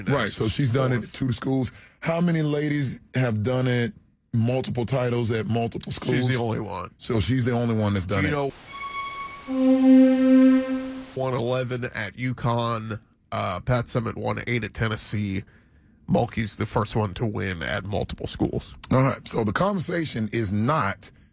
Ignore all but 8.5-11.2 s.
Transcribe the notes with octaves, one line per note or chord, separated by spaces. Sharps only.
C#6
C4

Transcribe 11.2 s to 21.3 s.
won 11 at UConn. Uh, Pat Summitt won 8 at Tennessee. Mulkey's the first one to win at multiple schools. All right, so the conversation is not